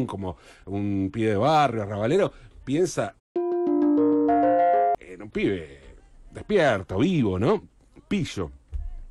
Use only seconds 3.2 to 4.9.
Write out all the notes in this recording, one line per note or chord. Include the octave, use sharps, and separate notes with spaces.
F4
F4
D4
D4
A#4
D4
F5
C5
F5
G#4